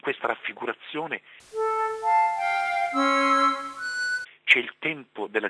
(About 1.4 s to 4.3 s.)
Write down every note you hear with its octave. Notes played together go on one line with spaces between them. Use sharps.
A4
F5 A5
F5 G5
C#4 C6 E6
F#6